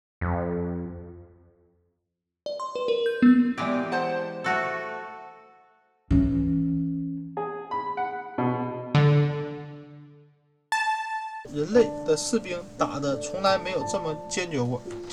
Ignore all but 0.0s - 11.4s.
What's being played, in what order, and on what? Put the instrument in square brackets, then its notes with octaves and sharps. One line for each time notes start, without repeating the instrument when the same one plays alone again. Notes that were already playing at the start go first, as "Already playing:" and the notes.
[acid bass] F2
[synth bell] D5
C6
B4
A#4
G6
B3
[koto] E3 G#3 G4 [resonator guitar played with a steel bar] F#3 D5
[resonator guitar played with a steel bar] C5 F#5 A5
[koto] A3 F#4 A4
[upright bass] E3 C#4
[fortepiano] G#4
B5
F#5
B2
[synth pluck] D3
A5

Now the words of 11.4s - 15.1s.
人类的士兵打的从来没有这么坚决过。